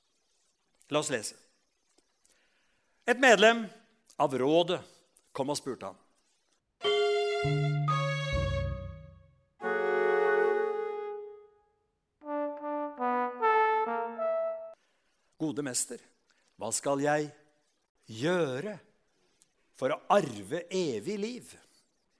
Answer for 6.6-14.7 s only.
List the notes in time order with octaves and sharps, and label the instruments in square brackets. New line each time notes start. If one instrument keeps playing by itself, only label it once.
[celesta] G#4 G7 [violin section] F5
[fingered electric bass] D3
[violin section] C#5 [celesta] D#6
[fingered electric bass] C2 F#2 D#3
[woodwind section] F#3 A#3 F#4 [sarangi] G#4 [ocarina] A4
[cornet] D4
D4
B3
A4
A#3
E5